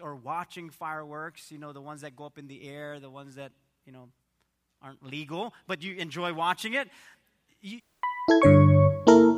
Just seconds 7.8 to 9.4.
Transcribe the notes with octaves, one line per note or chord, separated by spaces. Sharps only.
B5
E4 A4 G#6
G2 D3 C#5 C#6
A#3 E4 A4 A#4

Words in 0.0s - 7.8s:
or watching fireworks, you know, the ones that go up in the air, the ones that, you know, aren't legal, but you enjoy watching it, you,